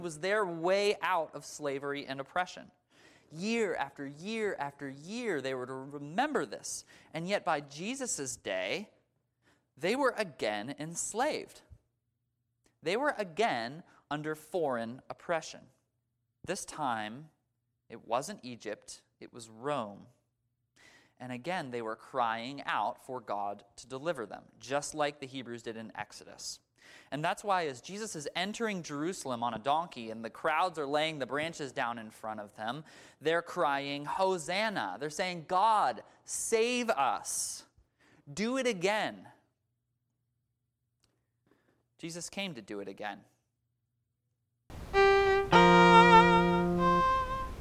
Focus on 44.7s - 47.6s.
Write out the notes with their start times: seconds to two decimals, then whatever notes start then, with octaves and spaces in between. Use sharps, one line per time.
44.95 G4
45.52 F3 A#4
46.79 C5